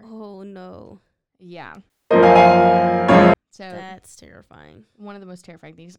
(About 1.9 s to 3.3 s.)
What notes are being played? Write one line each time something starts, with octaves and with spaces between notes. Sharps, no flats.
F#2 F3 A#3 C5 D#5
F5 G#5
F5 G#5
F#2 C#3 F3 G#3 C#5 F5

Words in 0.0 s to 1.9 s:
oh no, Yeah.